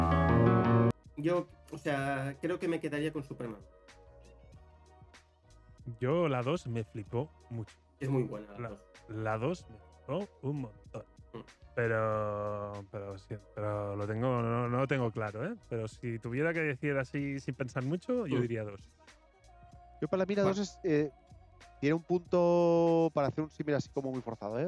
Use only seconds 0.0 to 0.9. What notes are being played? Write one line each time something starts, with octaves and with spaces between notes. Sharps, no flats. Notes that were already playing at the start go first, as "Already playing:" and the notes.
Already playing: E2
C#4
A#2
F#3
A#2